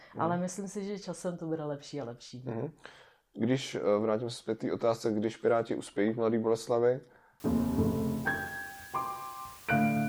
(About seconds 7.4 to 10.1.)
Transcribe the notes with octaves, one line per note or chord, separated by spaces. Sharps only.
F1 D#2
F1 C#3 A3
G5 G6 G#6
G5 C6 D6
A2 D3 F5 F#6 D7